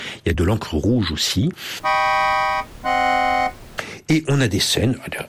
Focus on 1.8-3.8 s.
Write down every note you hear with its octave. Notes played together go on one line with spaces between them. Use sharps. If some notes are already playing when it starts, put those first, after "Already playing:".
D#5 G5 B5 C#6 D#6
C4 D#5 F#5 C6 F#6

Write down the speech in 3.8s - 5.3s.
Et on a des scènes.